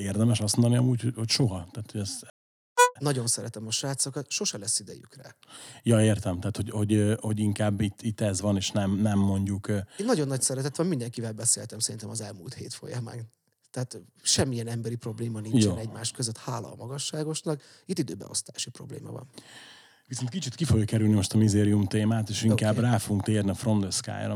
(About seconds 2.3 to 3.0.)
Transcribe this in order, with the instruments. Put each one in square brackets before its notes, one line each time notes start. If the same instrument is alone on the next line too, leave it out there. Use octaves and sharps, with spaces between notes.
[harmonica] B4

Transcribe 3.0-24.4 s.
Nagyon szeretem a srácokat, sose lesz idejük rá. Ja, értem. Tehát, hogy, hogy, hogy inkább itt, itt ez van, és nem, nem mondjuk... Én nagyon nagy szeretet van, mindenkivel beszéltem szerintem az elmúlt hét folyamán. Tehát semmilyen emberi probléma nincsen ja. egymás között, hála a magasságosnak. Itt időbeosztási probléma van. Viszont kicsit ki fogja kerülni most a mizérium témát, és inkább okay. rá fogunk térni From the Sky-ra,